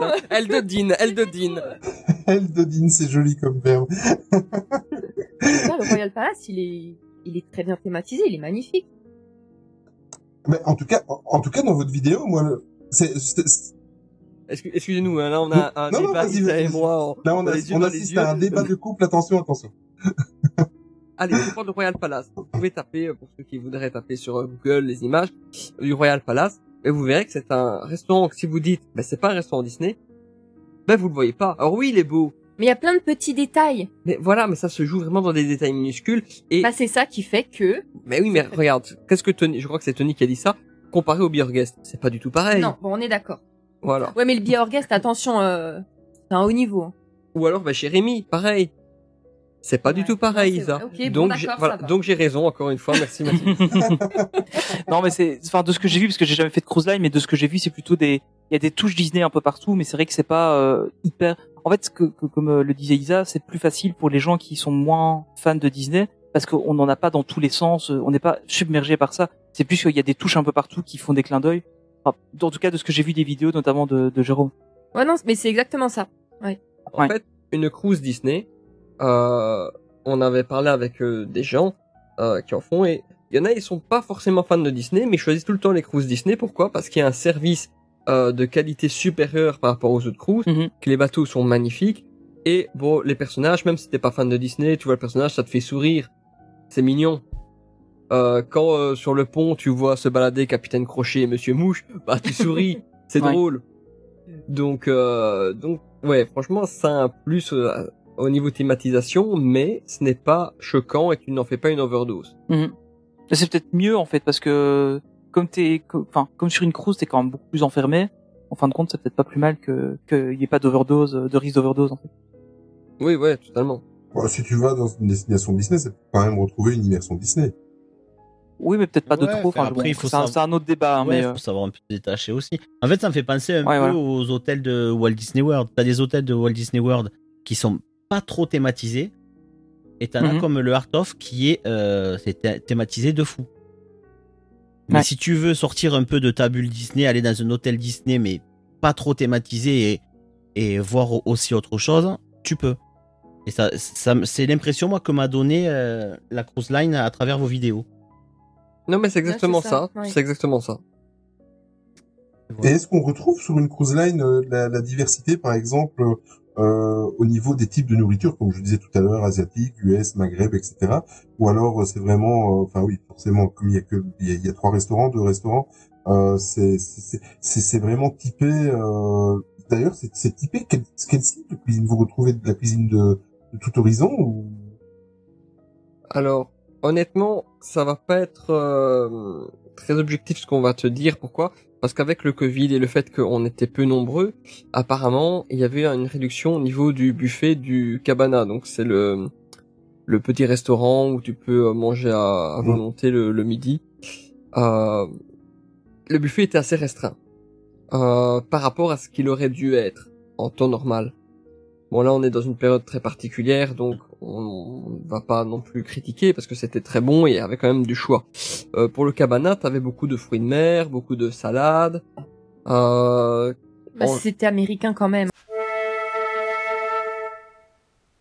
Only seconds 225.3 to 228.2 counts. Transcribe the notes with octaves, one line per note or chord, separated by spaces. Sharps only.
A4 E5